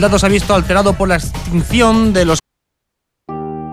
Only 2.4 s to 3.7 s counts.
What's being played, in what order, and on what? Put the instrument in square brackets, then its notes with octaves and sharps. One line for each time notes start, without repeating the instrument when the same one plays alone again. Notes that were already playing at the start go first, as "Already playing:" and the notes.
[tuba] D#2 [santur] G4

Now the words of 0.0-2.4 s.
dato se ha visto alterado por la extinción de los